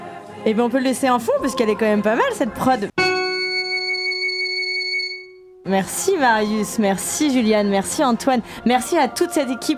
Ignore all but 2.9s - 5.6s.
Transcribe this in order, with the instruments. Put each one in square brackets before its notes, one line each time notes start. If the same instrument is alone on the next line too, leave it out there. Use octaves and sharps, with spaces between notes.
[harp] F#4 [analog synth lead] C#7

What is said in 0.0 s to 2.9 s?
Et bien on peut le laisser en fond parce qu'elle est quand même pas mal cette prod.